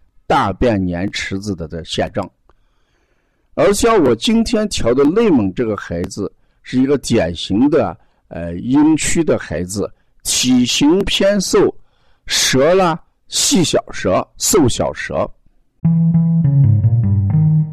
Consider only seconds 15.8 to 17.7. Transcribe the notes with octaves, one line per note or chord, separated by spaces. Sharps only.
E3
E3
C#3
G#2
A#2
G2
D#3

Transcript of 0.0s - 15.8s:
大便粘池子的的现状。而像我今天调的内蒙这个孩子，是一个典型的呃阴虚的孩子，体型偏瘦。舌啦，细小舌，瘦小舌。